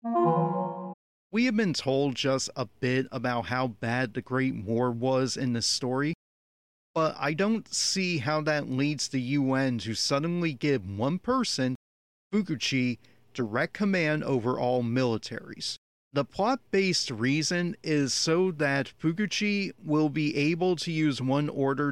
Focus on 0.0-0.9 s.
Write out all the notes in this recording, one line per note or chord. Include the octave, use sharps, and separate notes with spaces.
A#3
F4
E3
F#3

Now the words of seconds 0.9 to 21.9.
We have been told just a bit about how bad the Great War was in this story, but I don't see how that leads the UN to suddenly give one person, Fukuchi, direct command over all militaries. The plot based reason is so that Fukuchi will be able to use one order